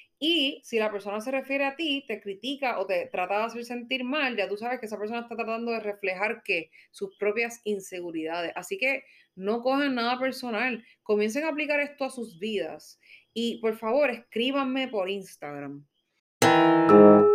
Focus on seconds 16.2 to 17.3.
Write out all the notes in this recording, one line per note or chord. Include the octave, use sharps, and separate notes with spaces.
D#3 E3
G#2 G#4 E6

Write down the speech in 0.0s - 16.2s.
Y si la persona se refiere a ti, te critica o te trata de hacer sentir mal, ya tú sabes que esa persona está tratando de reflejar que sus propias inseguridades. Así que no cojan nada personal. Comiencen a aplicar esto a sus vidas. Y por favor, escríbanme por Instagram.